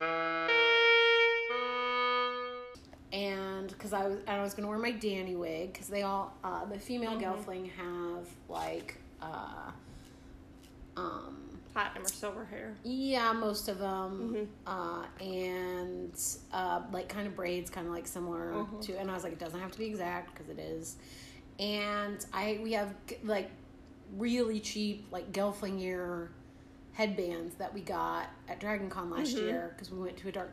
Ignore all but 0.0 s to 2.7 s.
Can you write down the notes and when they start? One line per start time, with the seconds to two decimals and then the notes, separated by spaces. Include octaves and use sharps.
0.01 E3
0.48 A#4
1.50 B3